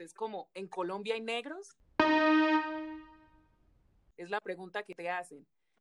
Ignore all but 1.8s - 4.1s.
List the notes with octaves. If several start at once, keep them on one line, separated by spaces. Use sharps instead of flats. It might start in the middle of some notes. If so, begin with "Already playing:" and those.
D#4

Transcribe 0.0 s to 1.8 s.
es como, ¿en Colombia hay negros?